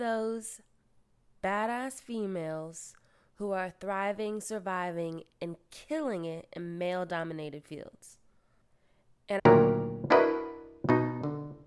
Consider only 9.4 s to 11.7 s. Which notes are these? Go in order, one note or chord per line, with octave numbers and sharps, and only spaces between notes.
D2 A#2 D#3 F#3 G4 A#4
D4 E4 F#4 A#4 B4 D#5
B2 D#4
D3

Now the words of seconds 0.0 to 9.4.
those badass females who are thriving, surviving, and killing it in male dominated fields. And